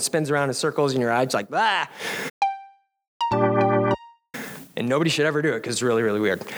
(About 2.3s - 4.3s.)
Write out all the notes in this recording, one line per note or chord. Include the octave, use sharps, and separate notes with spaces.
G5
A#5
A#2 G3 D4 G4 A5
G5
A#5